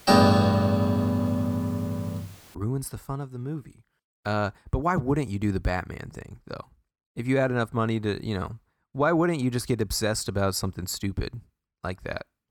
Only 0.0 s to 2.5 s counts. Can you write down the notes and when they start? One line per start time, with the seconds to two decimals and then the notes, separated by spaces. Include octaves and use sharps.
0.07 A1 E2 G2 B2 D#5 G5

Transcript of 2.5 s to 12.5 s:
ruins the fun of the movie. Uh, but why wouldn't you do the Batman thing though? If you had enough money to, you know, why wouldn't you just get obsessed about something stupid like that,